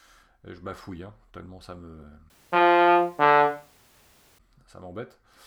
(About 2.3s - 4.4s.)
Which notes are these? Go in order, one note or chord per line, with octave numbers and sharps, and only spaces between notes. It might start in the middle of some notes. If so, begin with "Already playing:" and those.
F3
D3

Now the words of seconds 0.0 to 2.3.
je bafouille, hein, tellement ça me